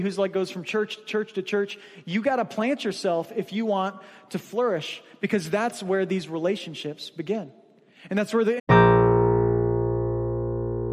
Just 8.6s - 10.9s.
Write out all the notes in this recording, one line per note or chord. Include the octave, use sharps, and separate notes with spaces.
A#1 A#5 D6 E6 G6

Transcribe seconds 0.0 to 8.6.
who's like goes from church to church to church, you got to plant yourself if you want to flourish, because that's where these relationships begin. And that's where the